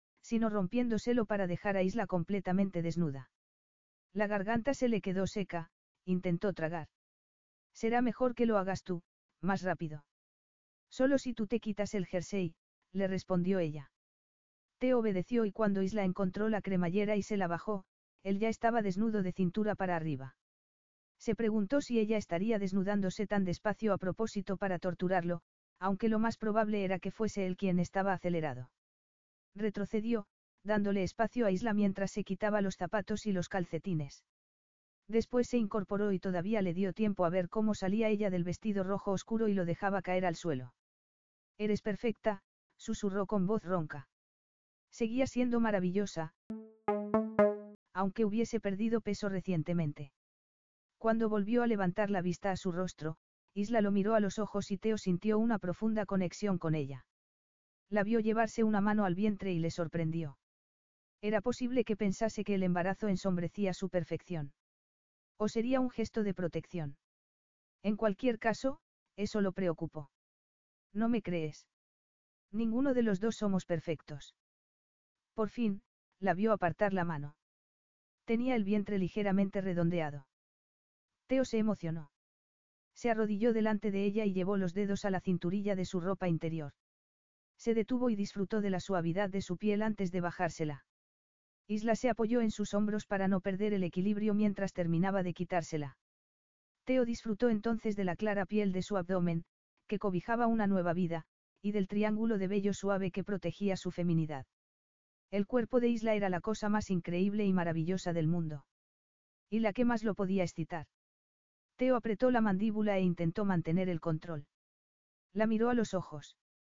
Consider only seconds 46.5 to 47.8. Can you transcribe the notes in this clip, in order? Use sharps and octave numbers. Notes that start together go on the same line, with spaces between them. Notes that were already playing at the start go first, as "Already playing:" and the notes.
Already playing: A3
G#3
A3
G#3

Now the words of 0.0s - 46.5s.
sino rompiéndoselo para dejar a Isla completamente desnuda. La garganta se le quedó seca, intentó tragar. Será mejor que lo hagas tú, más rápido. Solo si tú te quitas el jersey, le respondió ella. Teo obedeció y cuando Isla encontró la cremallera y se la bajó, él ya estaba desnudo de cintura para arriba. Se preguntó si ella estaría desnudándose tan despacio a propósito para torturarlo, aunque lo más probable era que fuese él quien estaba acelerado. Retrocedió, dándole espacio a Isla mientras se quitaba los zapatos y los calcetines. Después se incorporó y todavía le dio tiempo a ver cómo salía ella del vestido rojo oscuro y lo dejaba caer al suelo. Eres perfecta, susurró con voz ronca. Seguía siendo maravillosa,